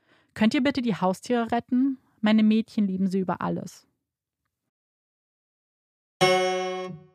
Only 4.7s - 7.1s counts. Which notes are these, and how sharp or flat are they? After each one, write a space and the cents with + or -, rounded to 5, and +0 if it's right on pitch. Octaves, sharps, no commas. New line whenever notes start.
F#3 +0 C#5 -25 F#5 +15